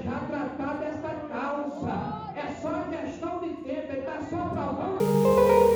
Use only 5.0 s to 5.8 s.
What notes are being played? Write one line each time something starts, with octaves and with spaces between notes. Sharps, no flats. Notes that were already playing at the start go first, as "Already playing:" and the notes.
Already playing: D3 G3 G#4 A#4
D#2 C5
B4
A#4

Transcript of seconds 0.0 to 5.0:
já tratar dessa causa. É só questão de tempo. Ele está só provando